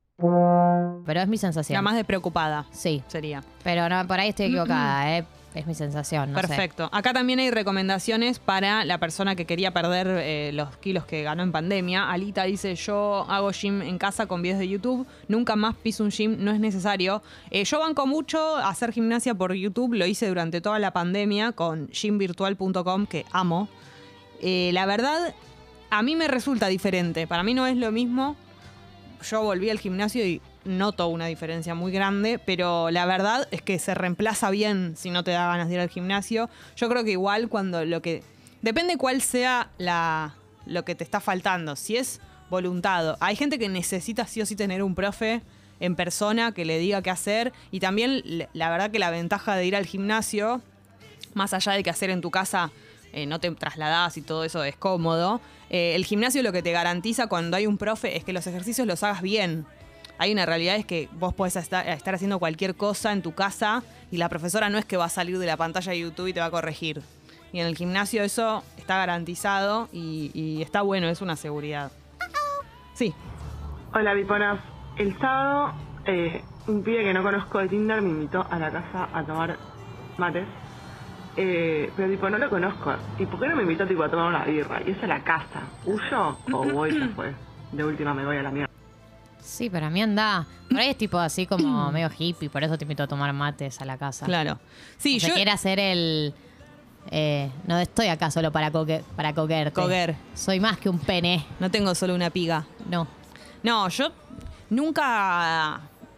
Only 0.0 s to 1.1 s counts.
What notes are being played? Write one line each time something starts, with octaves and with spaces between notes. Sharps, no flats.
F3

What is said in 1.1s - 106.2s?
Pero es mi sensación. La más de preocupada Sí, sería. pero no, por ahí estoy equivocada, ¿eh? Es mi sensación. Perfecto. Acá también hay recomendaciones para la persona que quería perder eh, los kilos que ganó en pandemia. Alita dice, yo hago gym en casa con videos de YouTube, nunca más piso un gym, no es necesario. Eh, yo banco mucho hacer gimnasia por YouTube, lo hice durante toda la pandemia con gymvirtual.com, que amo. Eh, la verdad, a mí me resulta diferente. Para mí no es lo mismo. Yo volví al gimnasio y noto una diferencia muy grande, pero la verdad es que se reemplaza bien si no te da ganas de ir al gimnasio. Yo creo que igual cuando lo que... Depende cuál sea la, lo que te está faltando. Si es voluntad. Hay gente que necesita sí o sí tener un profe en persona que le diga qué hacer. Y también la verdad que la ventaja de ir al gimnasio más allá de que hacer en tu casa eh, no te trasladás y todo eso es cómodo, eh, el gimnasio lo que te garantiza cuando hay un profe es que los ejercicios los hagas bien. Hay una realidad es que vos podés estar, haciendo cualquier cosa en tu casa y la profesora no es que va a salir de la pantalla de YouTube y te va a corregir. Y en el gimnasio eso está garantizado y, está bueno, es una seguridad. Sí, Hola, Biponas. El sábado, eh, un pibe que no conozco de Tinder me invitó a la casa a tomar mates. Eh, pero, tipo, no lo conozco. ¿Y por qué no me invitó, tipo, a tomar una birra? Y es a la casa. ¿Huyo o voy fue? De última me voy a la mierda. Sí, para mí anda. Por ahí es tipo así como medio hippie, por eso te invito a tomar mates a la casa. claro. Sí, yo... quiere hacer el. eh, no estoy acá solo para, coque, para coquerte. Coger. Soy más que un pene. No tengo solo una piga. No. No, yo nunca